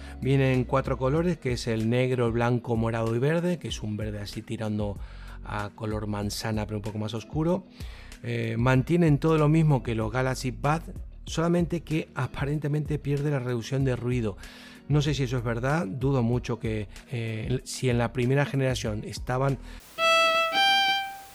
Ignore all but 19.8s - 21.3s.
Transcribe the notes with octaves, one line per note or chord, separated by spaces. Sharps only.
E5
G5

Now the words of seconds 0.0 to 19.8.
Vienen cuatro colores, que es el negro, el blanco, morado y verde, que es un verde así tirando a color manzana pero un poco más oscuro. Eh, mantienen todo lo mismo que los Galaxy Bad solamente que aparentemente pierde la reducción de ruido. No sé si eso es verdad, dudo mucho que eh, si en la primera generación estaban,